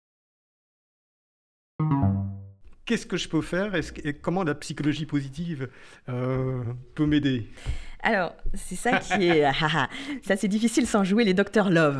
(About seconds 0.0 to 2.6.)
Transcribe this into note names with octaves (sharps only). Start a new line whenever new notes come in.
D#3
C#3
G2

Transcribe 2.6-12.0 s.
qu'est-ce que je peux faire et comment la psychologie positive euh, peut m'aider alors, c'est ça qui est... Ah, ah, ah. ça, c'est difficile sans jouer les docteurs Love.